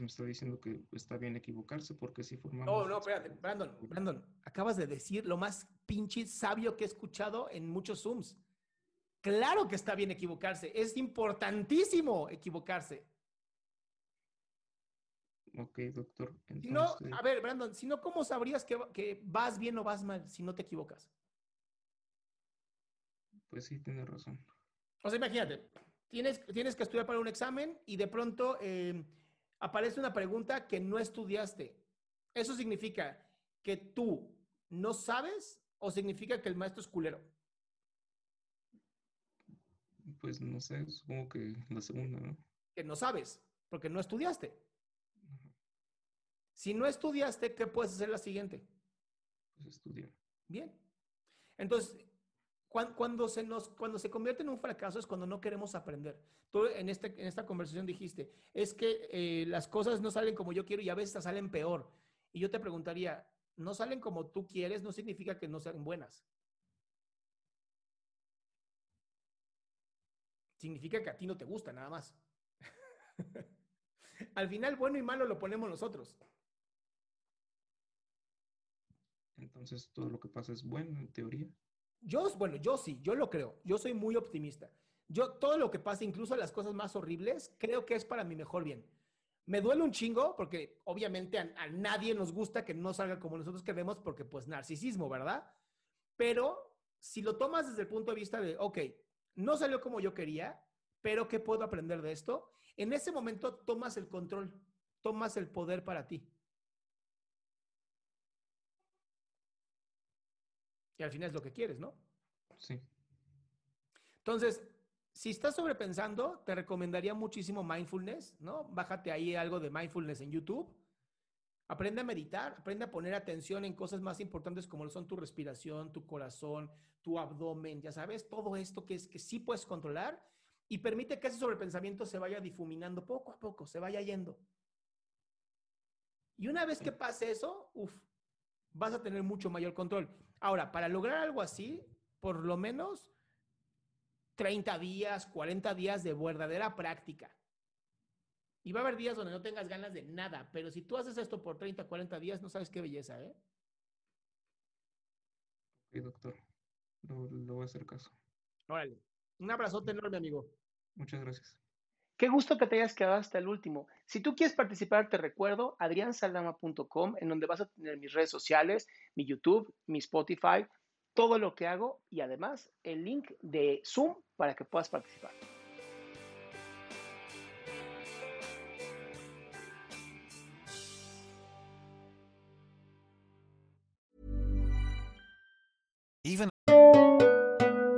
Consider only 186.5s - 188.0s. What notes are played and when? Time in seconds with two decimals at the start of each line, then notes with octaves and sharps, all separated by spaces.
186.68 D4
186.94 C#4
187.20 B3
187.60 B3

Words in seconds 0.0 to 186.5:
me está diciendo que está bien equivocarse porque si formamos... No, no, espérate, Brandon, Brandon, acabas de decir lo más pinche sabio que he escuchado en muchos Zooms. Claro que está bien equivocarse, es importantísimo equivocarse. Ok, doctor. Si no, a ver, Brandon, si no, ¿cómo sabrías que, que, vas bien o vas mal si no te equivocas? Pues sí, tienes razón. O sea, imagínate, tienes, tienes que estudiar para un examen y de pronto eh, aparece una pregunta que no estudiaste. ¿Eso significa que tú no sabes o significa que el maestro es culero? Pues no sé, supongo que la segunda, ¿no? Que no sabes, porque no estudiaste. Si no estudiaste, ¿qué puedes hacer la siguiente? Pues estudiar. Bien. Entonces, cuando, se nos, cuando se convierte en un fracaso es cuando no queremos aprender. Tú en, este, en esta conversación dijiste, es que eh, las cosas no salen como yo quiero y a veces salen peor. Y yo te preguntaría, no salen como tú quieres, no significa que no sean buenas. Significa que a ti no te gusta, nada más. Al final, bueno y malo lo ponemos nosotros. Entonces, todo lo que pasa es bueno en teoría. Yo, bueno, yo sí, yo lo creo. Yo soy muy optimista. Yo, todo lo que pasa, incluso las cosas más horribles, creo que es para mi mejor bien. Me duele un chingo porque obviamente a, nadie nos gusta que no salga como nosotros queremos porque pues narcisismo, ¿verdad? Pero si lo tomas desde el punto de vista de, ok, no salió como yo quería, pero ¿qué puedo aprender de esto? En ese momento tomas el control, tomas el poder para ti. Y al final es lo que quieres, ¿no? Sí. Entonces, si estás sobrepensando, te recomendaría muchísimo mindfulness, ¿no? Bájate ahí algo de mindfulness en YouTube. Aprende a meditar, aprende a poner atención en cosas más importantes como son tu respiración, tu corazón, tu abdomen, ya sabes, todo esto que es que sí puedes controlar y permite que ese sobrepensamiento se vaya difuminando poco a poco, se vaya yendo. Y una vez que pase eso, uff, vas a tener mucho mayor control. Ahora, para lograr algo así, por lo menos 30 días, 40 días de verdadera práctica. Y va a haber días donde no tengas ganas de nada, pero si tú haces esto por 30, 40 días, no sabes qué belleza, ¿eh? Ok, doctor. Lo, lo voy a hacer caso. Órale. Un abrazote enorme, amigo. Muchas gracias. Qué gusto que te hayas quedado hasta el último. Si tú quieres participar, te recuerdo adriansaldama.com, en donde vas a tener mis redes sociales, mi YouTube, mi Spotify, todo lo que hago y además el link de Zoom para que puedas participar. Even